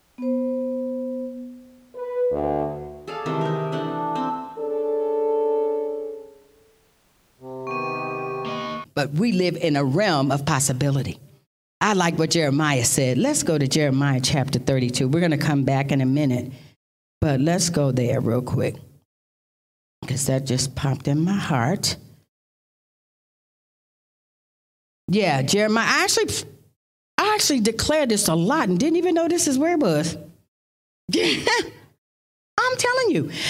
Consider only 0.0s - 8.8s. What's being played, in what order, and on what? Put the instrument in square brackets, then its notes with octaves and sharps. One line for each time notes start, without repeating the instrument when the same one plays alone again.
[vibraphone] B3 C5
[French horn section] B4
D2
[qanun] G#4 A4 D5 F5
C3 D#3 E3 G#3
D#4 A#4
E3 A3 D4 F#5
C4
[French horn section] C#4 D4 G#4 A4
[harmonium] C3
[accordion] D#3 B3 G4 [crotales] C#6 D#7
[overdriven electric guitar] A#3 D#5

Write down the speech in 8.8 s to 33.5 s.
But we live in a realm of possibility. I like what Jeremiah said. Let's go to Jeremiah chapter 32. We're going to come back in a minute, but let's go there real quick because that just popped in my heart. Yeah, Jeremiah. I actually, I actually declared this a lot and didn't even know this is where it was. I'm telling you,